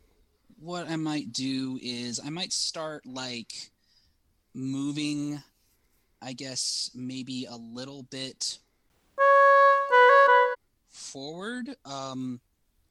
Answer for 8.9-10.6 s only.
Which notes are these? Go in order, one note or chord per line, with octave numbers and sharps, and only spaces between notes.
C#5
B4
C#5
B4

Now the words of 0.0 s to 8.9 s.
what I might do is I might start like moving I guess maybe a little bit